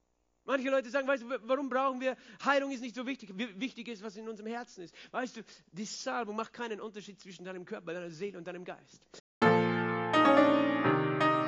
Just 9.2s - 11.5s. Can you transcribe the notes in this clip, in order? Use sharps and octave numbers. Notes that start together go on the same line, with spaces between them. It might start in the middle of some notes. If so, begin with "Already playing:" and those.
A#2 F3 A4
D#4
C#4
D4
C3 D#3
D#4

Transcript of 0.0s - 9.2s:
Manche Leute sagen, weißt du, warum brauchen wir, Heilung ist nicht so wichtig, wichtig ist, was in unserem Herzen ist. Weißt du, die Salbung macht keinen Unterschied zwischen deinem Körper, deiner Seele und deinem Geist.